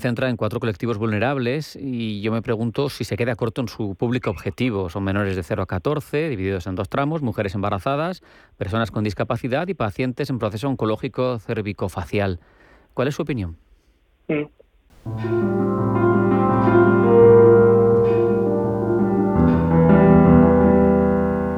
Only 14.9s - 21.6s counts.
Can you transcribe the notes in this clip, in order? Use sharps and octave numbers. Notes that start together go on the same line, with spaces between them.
A2
F4
G3
C4
A2
F4
G3
C4
A2
F4
G3
A#3
A2
F4
G3
A#3
A2
F4
G3
D4
A2
F4
G3
D4
E2
E2
E3
G3
E2
E2
E3
G3